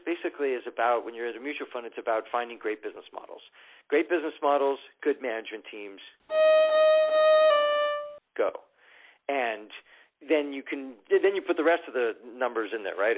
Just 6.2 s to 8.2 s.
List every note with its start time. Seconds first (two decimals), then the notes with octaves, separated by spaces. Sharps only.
6.32 D#5
6.71 D#5
7.11 D#5
7.50 D5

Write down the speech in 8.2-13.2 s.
Go, and then you can then you put the rest of the numbers in there, right?